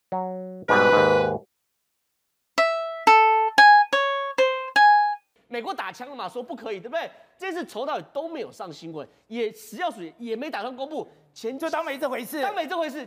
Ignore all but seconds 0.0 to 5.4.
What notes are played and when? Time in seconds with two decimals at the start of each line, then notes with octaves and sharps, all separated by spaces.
0.12 F#3
0.69 G#2 B2 G3 B4
0.92 D#2 G#2
2.58 E5
3.07 A4
3.58 G#5
3.93 C#5
4.38 C5
4.76 G#5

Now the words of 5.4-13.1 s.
美国打枪了嘛，说不可以，对不对？这次从头到尾都没有上新闻，也食药署也没打算公布，前就当没这回事，当没这回事。